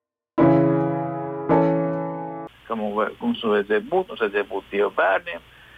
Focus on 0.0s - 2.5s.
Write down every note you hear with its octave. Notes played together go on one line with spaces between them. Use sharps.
C#3 E3 C#4 E4
E3 C#4 A4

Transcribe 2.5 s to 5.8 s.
ka mums, mums vajadzēja būt, mums vajadzēja būt Dieva bērniem,